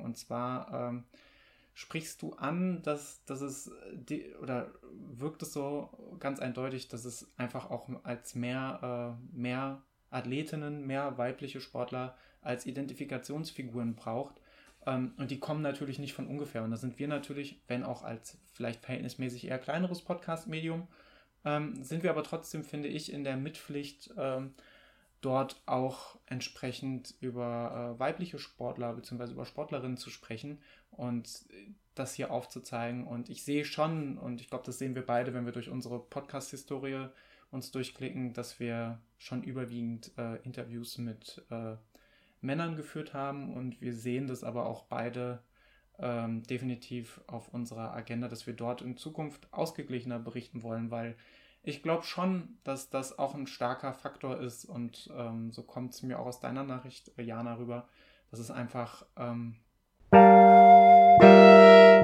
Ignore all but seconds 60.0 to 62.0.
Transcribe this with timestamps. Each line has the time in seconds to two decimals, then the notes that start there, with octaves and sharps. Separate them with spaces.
60.13 G3 A#4 F5 A5
61.20 G3 F4 A#4 E5